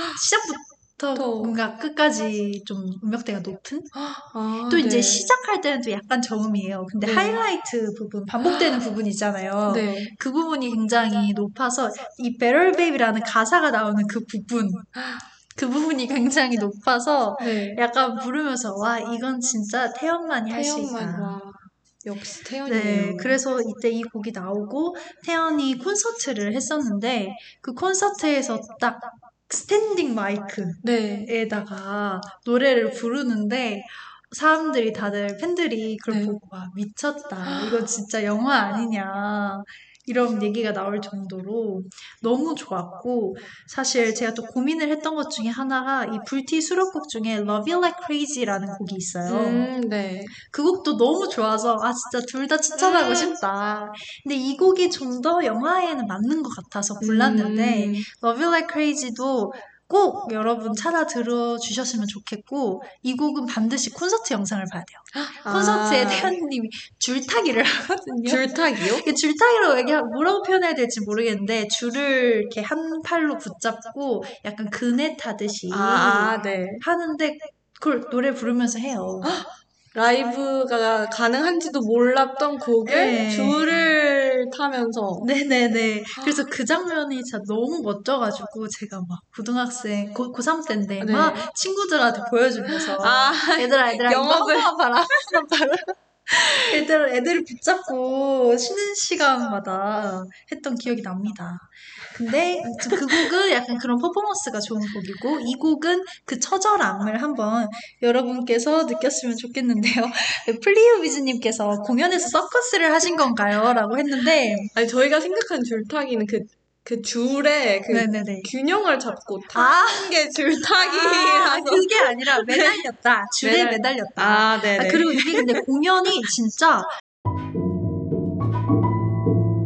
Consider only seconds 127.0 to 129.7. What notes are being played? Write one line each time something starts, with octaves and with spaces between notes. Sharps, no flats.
G#1 B5
F#2 D3 F3 A3
G#1
F#2 D3 F3 A3
A1 C#6
B5
A2 F3 A3 C#6
B5
A1
A2 F3 A3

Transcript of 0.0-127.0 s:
시작부터 더. 뭔가 끝까지 좀 음역대가 높은? 아, 또 이제 네. 시작할 때는 또 약간 저음이에요. 근데 네. 하이라이트 부분, 반복되는 부분 있잖아요. 네. 그 부분이 굉장히 높아서 이 Better Baby라는 가사가 나오는 그 부분, 그 부분이 굉장히 높아서 네. 약간 부르면서 와 이건 진짜 태연만이 할 수 있다. 와. 역시 태연이에요. 네, 그래서 이때 이 곡이 나오고 태연이 콘서트를 했었는데 그 콘서트에서 딱 스탠딩 마이크에다가 네. 노래를 부르는데 사람들이 다들 팬들이 그걸 네. 보고 와 미쳤다. 이거 진짜 영화 아니냐. 이런 얘기가 나올 정도로 너무 좋았고 사실 제가 또 고민을 했던 것 중에 하나가 이 불티 수록곡 중에 Love You Like Crazy라는 곡이 있어요. 음, 네. 그 곡도 너무 좋아서 아 진짜 둘 다 추천하고 음. 싶다. 근데 이 곡이 좀 더 영화에는 맞는 것 같아서 골랐는데 음, Love You Like Crazy도 꼭 여러분 찾아 들어주셨으면 좋겠고 이 곡은 반드시 콘서트 영상을 봐야 돼요. 콘서트에 아, 태연님이 줄타기를 하거든요. 줄타기요? 줄타기로 얘기 뭐라고 표현해야 될지 모르겠는데 줄을 이렇게 한 팔로 붙잡고 약간 그네 타듯이 아, 아, 네. 하는데 그걸 노래 부르면서 해요. 라이브가 가능한지도 몰랐던 곡을 네. 줄을 타면서 네네네. 그래서 그 장면이 진짜 너무 멋져가지고 제가 막 고등학생, 고, 고3 때인데 네. 막 친구들한테 보여주면서 아, 얘들아 얘들아 영업을. 봐라. 한번 봐라. 애들, 애들을 붙잡고 쉬는 시간마다 했던 기억이 납니다. 근데 그 곡은 약간 그런 퍼포먼스가 좋은 곡이고 이 곡은 그 처절함을 한번 여러분께서 느꼈으면 좋겠는데요. 플리우 비즈님께서 공연에서 서커스를 하신 건가요? 라고 했는데 아니 저희가 생각한 줄타기는 그, 그 줄에 그 네네네. 균형을 잡고 아. 타는 게 아, 줄타기라서 그게 아니라 매달렸다. 줄에 매달- 매달렸다. 아, 네네. 아, 그리고 이게 근데 공연이 진짜